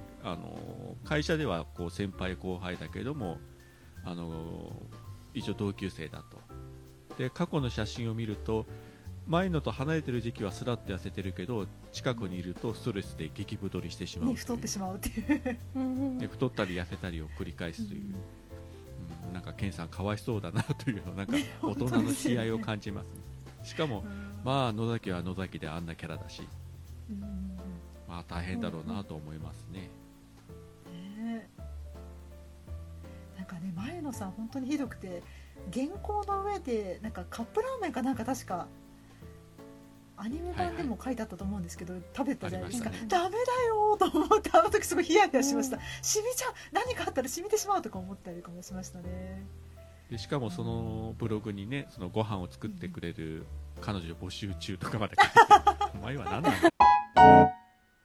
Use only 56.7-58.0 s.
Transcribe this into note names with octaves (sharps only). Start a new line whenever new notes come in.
G#5 B5
F2 D3 G#3 F#5 A#5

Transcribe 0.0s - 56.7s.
あの会社ではこう先輩後輩だけども、あの一応同級生だと。で、過去の写真を見ると、前のと離れてる時期はスラッと痩せてるけど、近くにいるとストレスで激太りしてしまうう太ってしまうっていう。で太ったり痩せたりを繰り返すという。うんなんかケンさんかわいそうだなというのなんか ね大人の悲哀を感じます、ね、しかもうん。まあ野崎は野崎であんなキャラだし。うん。まあ大変だろうなと思いますね、ね。なんかね前野さん本当にひどくて原稿の上でなんかカップラーメンかなんか確かアニメ版でも書いてあったと思うんですけど、食べたじゃないですか、ありまダメだよーと思ってあの時すごいヒヤヒヤしました、うん。染みちゃう。何かあったら染みてしまうとか思ったりとかもしましたねでしかもそのブログにねそのご飯を作ってくれる彼女募集中とかまで書いて お前は何なんだよ。